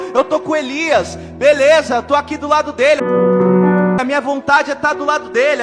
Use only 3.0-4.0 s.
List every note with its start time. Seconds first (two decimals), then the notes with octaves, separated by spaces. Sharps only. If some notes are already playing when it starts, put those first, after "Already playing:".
Already playing: F#3 B3 D4
3.17 F#3
3.40 F#3
3.63 D4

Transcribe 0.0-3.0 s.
Eu tô com Elias, beleza? Eu tô aqui do lado dele.